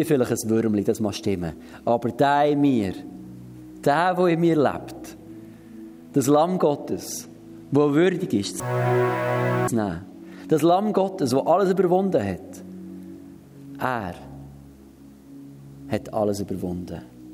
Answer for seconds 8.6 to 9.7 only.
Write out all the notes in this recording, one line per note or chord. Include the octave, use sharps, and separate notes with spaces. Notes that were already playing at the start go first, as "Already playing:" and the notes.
Already playing: B2 F#3
F4
E4
E4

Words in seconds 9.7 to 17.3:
zu nehmen, das Lamm Gottes, das alles überwunden hat. Er hat alles überwunden.